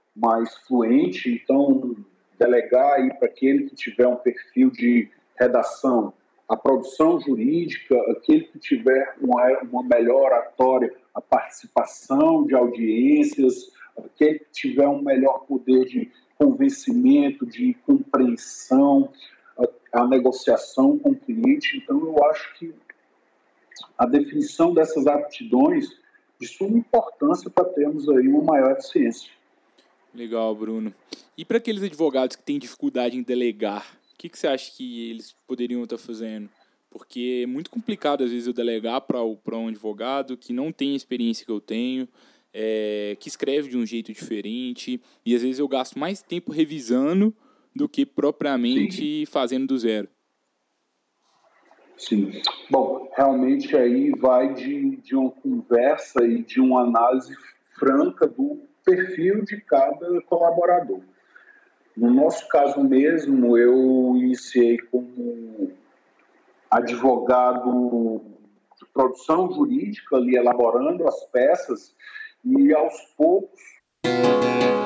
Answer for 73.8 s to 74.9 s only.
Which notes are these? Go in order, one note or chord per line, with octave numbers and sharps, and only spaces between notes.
B2 F4
G#3 C#4
B2
G#3 C#4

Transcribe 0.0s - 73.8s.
mais fluente, então delegar aí para aquele que tiver um perfil de redação a produção jurídica, aquele que tiver uma, uma melhor oratória, a participação de audiências, aquele que tiver um melhor poder de convencimento, de compreensão, a, a negociação com o cliente. Então, eu acho que a definição dessas aptidões de suma importância para termos aí uma maior eficiência. Legal, Bruno. E para aqueles advogados que têm dificuldade em delegar, o que, que você acha que eles poderiam estar fazendo? Porque é muito complicado, às vezes, eu delegar para um advogado que não tem a experiência que eu tenho, é, que escreve de um jeito diferente, e às vezes eu gasto mais tempo revisando do que propriamente Sim. fazendo do zero. Sim. Bom, realmente aí vai de, de uma conversa e de uma análise franca do perfil de cada colaborador. No nosso caso mesmo, eu iniciei como advogado de produção jurídica, ali elaborando as peças, e aos poucos